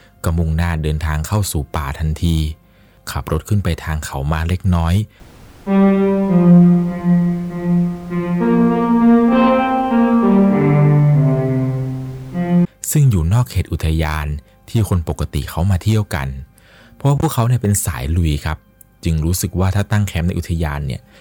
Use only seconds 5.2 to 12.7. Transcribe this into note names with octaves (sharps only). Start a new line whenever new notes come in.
G3
F3
F3
F3
F3
A#3
A#3
A#3
C4
A#3
G3
D3
C3
F3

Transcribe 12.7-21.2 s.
ซึ่งอยู่นอกเขตอุทยานที่คนปกติเขามาเที่ยวกันเพราะว่าพวกเขาเนี่ยเป็นสายลุยครับจึงรู้สึกว่าถ้าตั้งแคมป์ในอุทยานเนี่ย